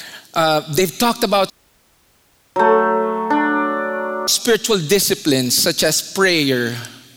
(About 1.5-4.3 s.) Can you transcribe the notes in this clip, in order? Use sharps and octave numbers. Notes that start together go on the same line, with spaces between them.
F#3 A3
D4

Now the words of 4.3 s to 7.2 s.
spiritual disciplines such as prayer,